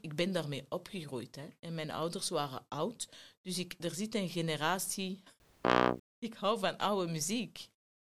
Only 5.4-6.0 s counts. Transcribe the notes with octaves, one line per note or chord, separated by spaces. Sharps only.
B1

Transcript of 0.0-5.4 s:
Ik ben daarmee opgegroeid. Hè. En mijn ouders waren oud. Dus ik, er zit een generatie...